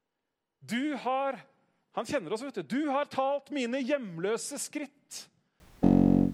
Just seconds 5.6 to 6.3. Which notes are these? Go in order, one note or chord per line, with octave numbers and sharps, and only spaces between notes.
F#1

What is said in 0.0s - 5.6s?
Du har han kjenner oss, vet du. Du har talt mine hjemløse skritt.